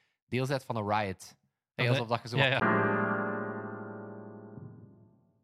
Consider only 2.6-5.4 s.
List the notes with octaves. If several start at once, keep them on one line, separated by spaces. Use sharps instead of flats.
A2 F3 G3 G#3 A#3 D4